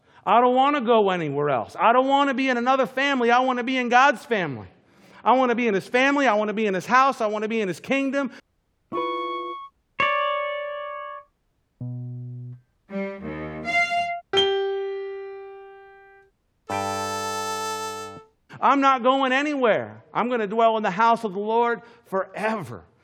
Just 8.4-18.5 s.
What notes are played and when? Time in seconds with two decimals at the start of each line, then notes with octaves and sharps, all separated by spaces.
8.93 E4 F4 B4 C#6
10.00 C#5 D5
11.81 B2
12.89 G3
13.21 D#2
13.66 F5
14.33 G4 G7
16.70 G2 G4 A4 G5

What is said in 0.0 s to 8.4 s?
I don't want to go anywhere else. I don't want to be in another family. I want to be in God's family. I want to be in his family. I want to be in his house. I want to be in his kingdom.